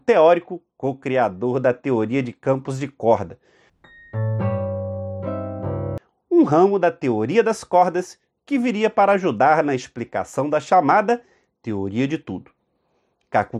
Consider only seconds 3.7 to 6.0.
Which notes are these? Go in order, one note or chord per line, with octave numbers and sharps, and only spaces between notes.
A#6
A2 A6
G2 G3 G4 B4 C#5 E7
G3 C4 D#4 E5
C#2 G2